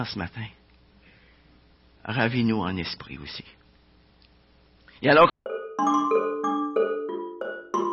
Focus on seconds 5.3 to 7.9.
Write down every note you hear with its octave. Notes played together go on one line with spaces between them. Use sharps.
A4 C5
D4 C6
D6
C6
A4 C5
D4 D6
A4 C5
F4
C5
F4 C6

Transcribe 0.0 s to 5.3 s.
ce matin, ravis-nous en esprit aussi. Et alors